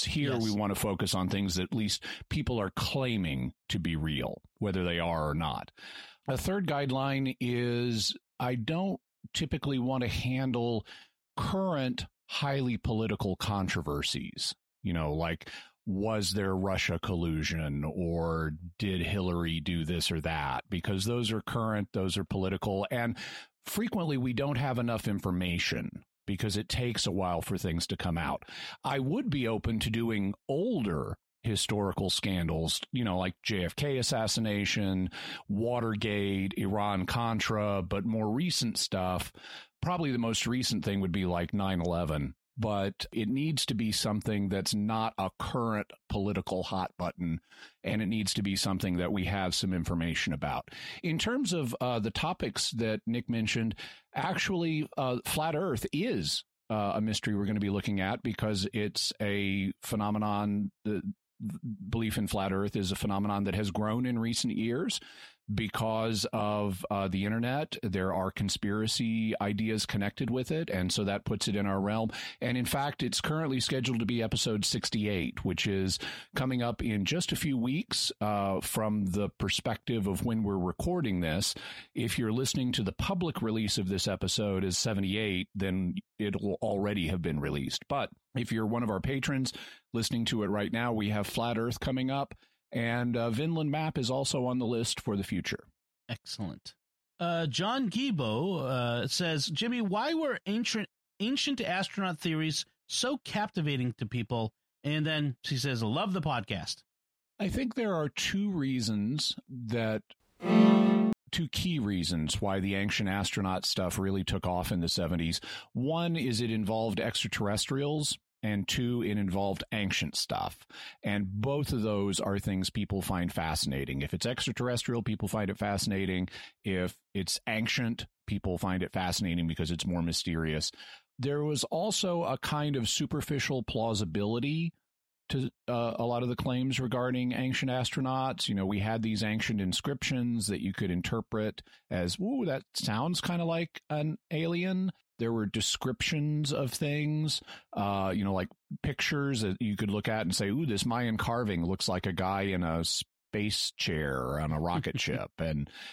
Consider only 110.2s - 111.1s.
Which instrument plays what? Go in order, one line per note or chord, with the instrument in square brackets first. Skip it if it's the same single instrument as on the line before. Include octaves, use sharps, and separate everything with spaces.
[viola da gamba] F3 G3 A3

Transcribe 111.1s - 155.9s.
two key reasons why the ancient astronaut stuff really took off in the 70s. One is it involved extraterrestrials and two, it involved ancient stuff. And both of those are things people find fascinating. If it's extraterrestrial, people find it fascinating. If it's ancient, people find it fascinating because it's more mysterious. There was also a kind of superficial plausibility to uh, a lot of the claims regarding ancient astronauts. You know, we had these ancient inscriptions that you could interpret as, "Ooh, that sounds kind of like an alien." There were descriptions of things, uh, you know, like pictures that you could look at and say, "Ooh, this Mayan carving looks like a guy in a space chair on a rocket ship." And